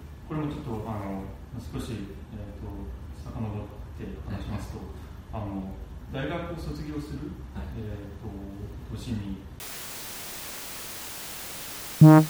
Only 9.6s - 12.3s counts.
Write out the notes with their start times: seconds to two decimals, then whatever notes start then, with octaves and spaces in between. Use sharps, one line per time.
12.01 D#3